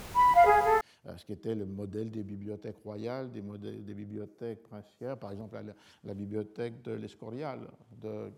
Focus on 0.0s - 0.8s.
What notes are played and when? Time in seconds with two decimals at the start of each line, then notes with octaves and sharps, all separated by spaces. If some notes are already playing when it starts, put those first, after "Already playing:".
0.15 B5
0.34 F5
0.46 G#4
0.66 A4